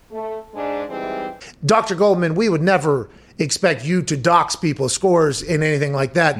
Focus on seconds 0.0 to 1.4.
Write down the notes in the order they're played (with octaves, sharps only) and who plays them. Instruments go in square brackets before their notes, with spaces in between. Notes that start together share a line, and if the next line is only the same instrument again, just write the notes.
[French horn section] A3
G#2 G#3 D4
E3 G3 G#3 C4 D#4 E4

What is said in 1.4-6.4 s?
Dr. Goldman, we would never expect you to dox people's scores in anything like that.